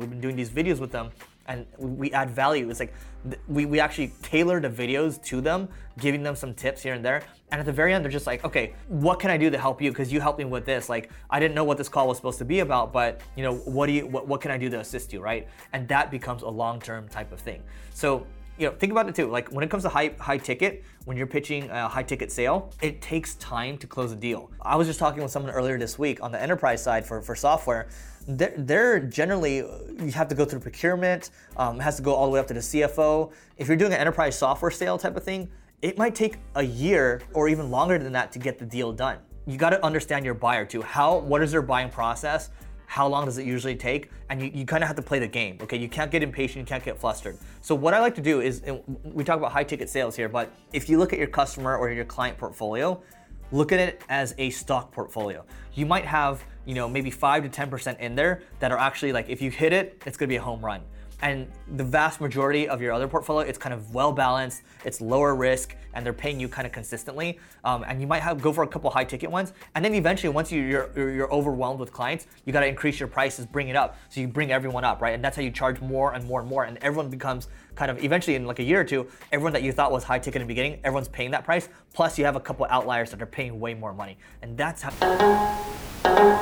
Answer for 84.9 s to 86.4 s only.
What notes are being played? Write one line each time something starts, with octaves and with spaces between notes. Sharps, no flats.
F#3
G#3
F#3
G#3